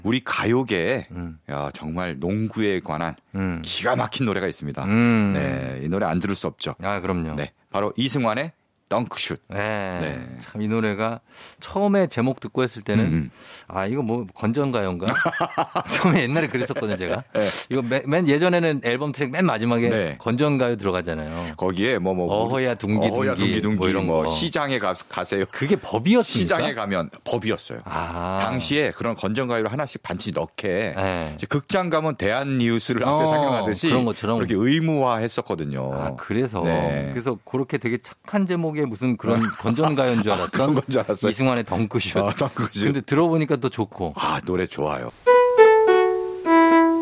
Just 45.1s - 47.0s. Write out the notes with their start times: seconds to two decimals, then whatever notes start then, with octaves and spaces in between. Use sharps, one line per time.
45.27 B4
45.57 A4
45.87 F#4
46.46 E4